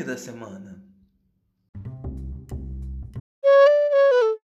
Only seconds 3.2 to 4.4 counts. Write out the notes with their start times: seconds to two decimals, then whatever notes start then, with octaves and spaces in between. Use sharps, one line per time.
3.44 C#5
3.67 D5
3.89 D5
3.93 C#5
4.11 B4
4.22 A4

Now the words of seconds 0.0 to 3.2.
da semana.